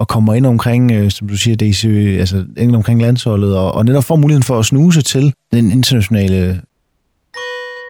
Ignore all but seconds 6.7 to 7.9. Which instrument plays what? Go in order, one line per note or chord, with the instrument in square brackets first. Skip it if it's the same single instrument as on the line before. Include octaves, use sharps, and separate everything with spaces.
[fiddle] B4 [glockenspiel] C#6 A#6